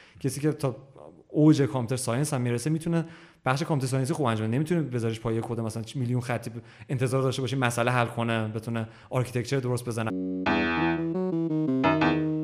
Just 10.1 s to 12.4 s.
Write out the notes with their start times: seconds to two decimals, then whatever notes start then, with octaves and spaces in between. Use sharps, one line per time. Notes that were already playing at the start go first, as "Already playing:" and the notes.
Already playing: F#2
10.46 E2 G2
10.77 D#3
10.81 E3
10.98 E3
11.14 F#3
11.32 E3
11.49 D#3
11.67 C3
11.84 F#2 D#3
12.01 E2